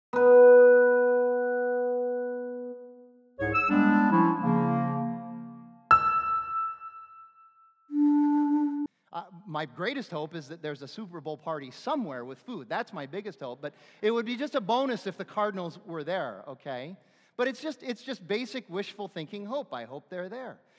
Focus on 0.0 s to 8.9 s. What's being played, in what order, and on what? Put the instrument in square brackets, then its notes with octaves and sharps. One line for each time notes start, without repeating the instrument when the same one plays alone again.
[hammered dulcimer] B3 B4
[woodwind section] C2 G#2 G#4 C#5
E6
G3 G#3 B3 D4
F3 C#4 E4
C#3 F3 A#3
[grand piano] E6
[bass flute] D4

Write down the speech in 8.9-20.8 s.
Uh, my greatest hope is that there's a Super Bowl party somewhere with food. That's my biggest hope. But it would be just a bonus if the Cardinals were there, okay? But it's just, it's just basic wishful thinking hope. I hope they're there.